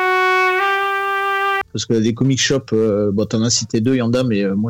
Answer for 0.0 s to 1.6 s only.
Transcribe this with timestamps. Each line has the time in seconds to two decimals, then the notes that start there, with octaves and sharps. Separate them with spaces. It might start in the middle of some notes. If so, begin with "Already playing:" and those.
Already playing: F#4
0.60 G4